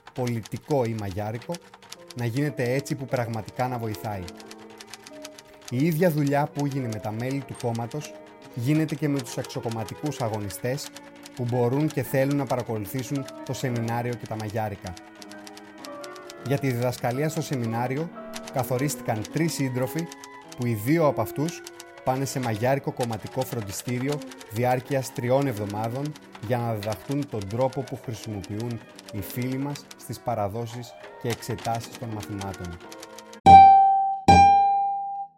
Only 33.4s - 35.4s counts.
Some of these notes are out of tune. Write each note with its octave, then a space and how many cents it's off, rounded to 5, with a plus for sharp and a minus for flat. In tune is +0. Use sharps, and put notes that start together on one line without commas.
G5 -5
G5 +25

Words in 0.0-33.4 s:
πολιτικό ή μαγιάρικο, να γίνεται έτσι που πραγματικά να βοηθάει. Η ίδια δουλειά που έγινε με τα μέλη του κόμματος γίνεται και με τους εξοκομματικούς αγωνιστές που μπορούν και θέλουν να παρακολουθήσουν το σεμινάριο και τα μαγιάρικα. Για τη διδασκαλία στο σεμινάριο καθορίστηκαν τρεις σύντροφοι που οι δύο από αυτούς πάνε σε μαγιάρικο κομματικό φροντιστήριο διάρκειας τριών εβδομάδων για να διδαχτούν τον τρόπο που χρησιμοποιούν οι φίλοι μας στις παραδόσεις και εξετάσεις των μαθημάτων.